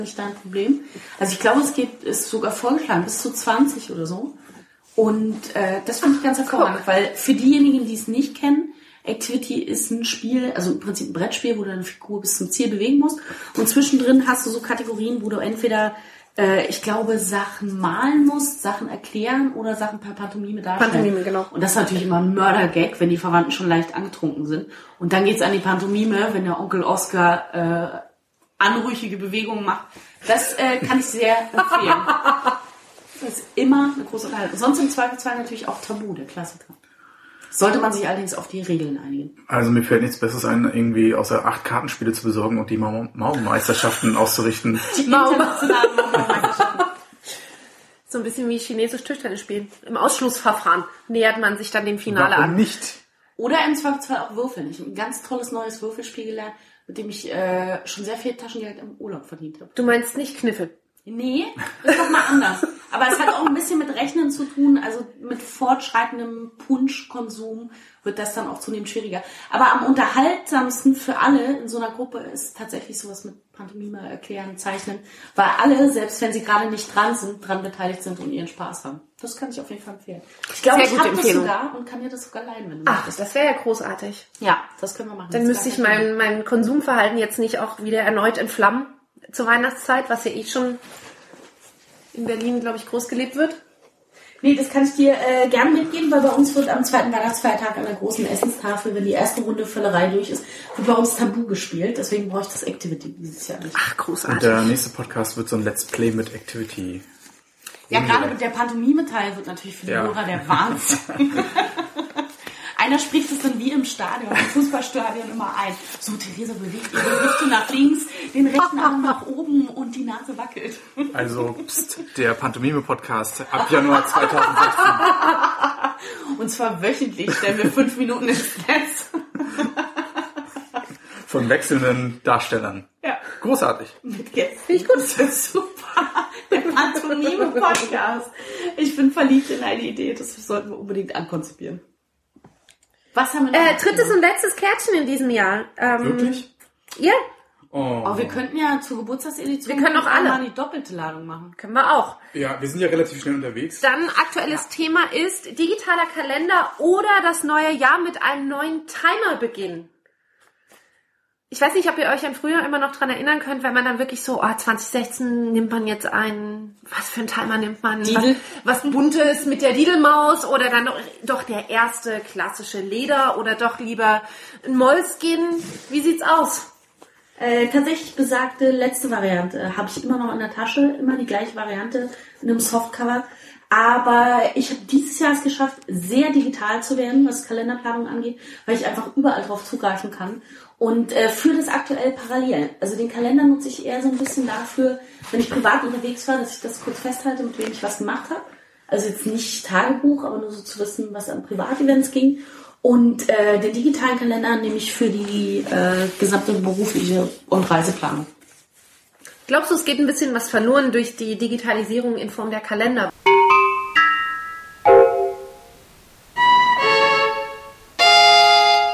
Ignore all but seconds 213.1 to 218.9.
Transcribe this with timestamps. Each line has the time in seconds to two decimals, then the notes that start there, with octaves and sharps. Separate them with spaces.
213.26 G4 A#5 C#7 D#7 F#7
213.50 C6 D#6 D7 E7
213.96 E6 G#6 A#6 B6 F7
214.85 G4 A#4 C5 F5 G#5
216.38 B5
216.79 A4 C#5
217.99 G#4 F5